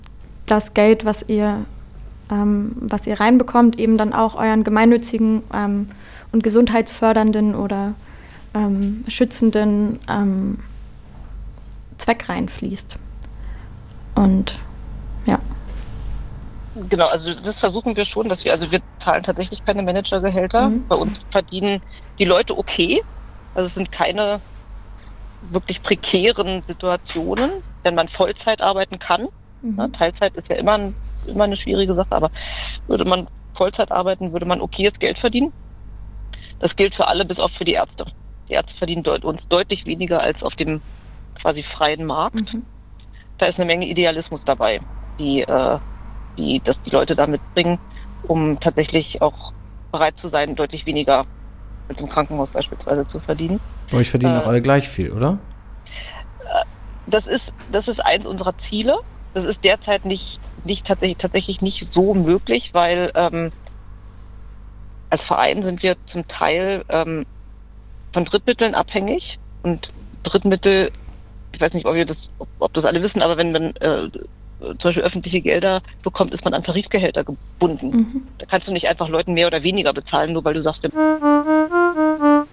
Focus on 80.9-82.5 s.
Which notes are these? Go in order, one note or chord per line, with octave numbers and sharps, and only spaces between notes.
D#4
D4
D#4
F4
D#4
D4